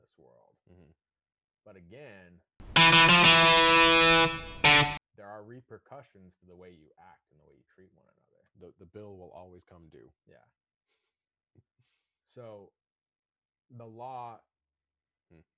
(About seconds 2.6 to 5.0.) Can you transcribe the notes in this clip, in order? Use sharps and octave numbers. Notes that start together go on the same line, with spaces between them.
E3
E3
F3
E3
D3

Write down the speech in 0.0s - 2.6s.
this world Mhm. but again